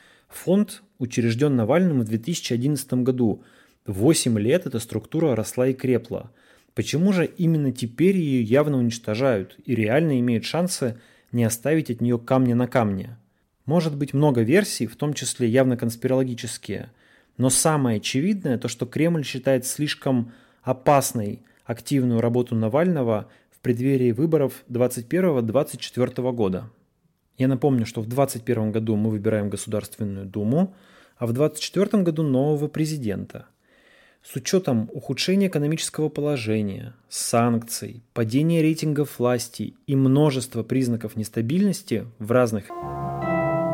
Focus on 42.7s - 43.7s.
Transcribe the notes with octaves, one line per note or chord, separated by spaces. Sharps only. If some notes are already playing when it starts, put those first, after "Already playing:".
Already playing: F4 F5
C#2
G3
F3 E4 E5
D3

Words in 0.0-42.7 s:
Фонд учрежден Навальным в 2011 году. Восемь лет эта структура росла и крепла– Почему же именно теперь ее явно уничтожают и реально имеют шансы не оставить от нее камня на камне? Может быть много версий, в том числе явно конспирологические, но самое очевидное то, что Кремль считает слишком опасной активную работу Навального в преддверии выборов 2021-2024 года. Я напомню, что в 2021 году мы выбираем Государственную Думу, а в 2024 году нового президента– с учетом ухудшения экономического положения, санкций, падения рейтингов власти и множества признаков нестабильности в разных